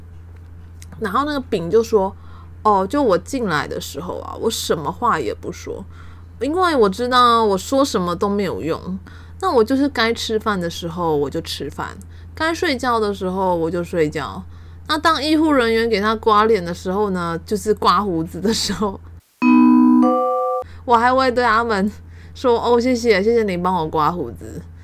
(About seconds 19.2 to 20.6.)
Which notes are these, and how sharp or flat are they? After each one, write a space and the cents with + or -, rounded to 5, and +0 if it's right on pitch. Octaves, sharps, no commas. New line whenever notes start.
B3 +10 D#4 +0
C5 -45 F#5 +0 D6 +0